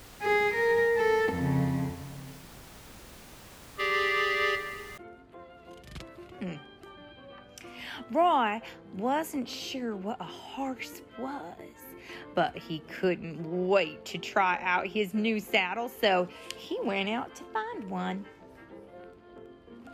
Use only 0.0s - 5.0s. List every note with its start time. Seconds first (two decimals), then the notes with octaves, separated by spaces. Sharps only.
0.22 G#4
0.55 A#4
0.97 A4
1.33 F2 C#3
3.78 G4 G#4 D5